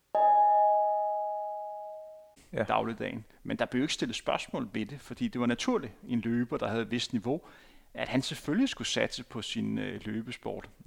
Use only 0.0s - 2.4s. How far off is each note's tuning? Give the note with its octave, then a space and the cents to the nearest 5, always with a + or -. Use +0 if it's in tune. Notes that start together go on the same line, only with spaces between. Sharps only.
D#5 +15 G#5 +0